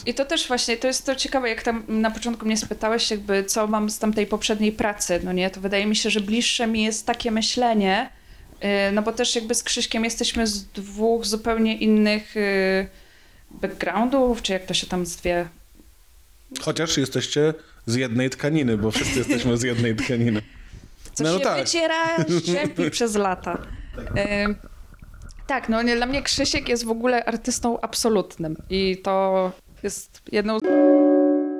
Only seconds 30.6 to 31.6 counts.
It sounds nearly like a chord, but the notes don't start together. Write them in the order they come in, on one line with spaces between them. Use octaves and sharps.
D#4 F#4 C#5 D4 D#5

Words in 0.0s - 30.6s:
I to też właśnie, to jest to ciekawe, jak tam na początku mnie spytałeś, jakby co mam z tamtej poprzedniej pracy, no nie, to wydaje mi się, że bliższe mi jest takie myślenie, yy, no bo też jakby z Krzyśkiem jesteśmy z dwóch zupełnie innych yy, backgroundów, czy jak to się tam zwie, Chociaż jesteście z jednej tkaniny, bo wszyscy jesteśmy z jednej tkaniny. To No, no się tak. wyciera, przez lata. Ym, tak, no nie, dla mnie Krzysiek jest w ogóle artystą absolutnym i to jest jedną